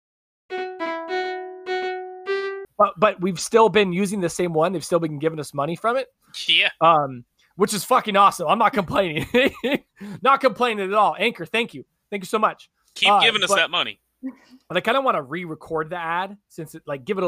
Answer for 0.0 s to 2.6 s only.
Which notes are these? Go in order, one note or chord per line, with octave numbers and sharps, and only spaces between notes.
F#4
E4
F#4
F#4
G4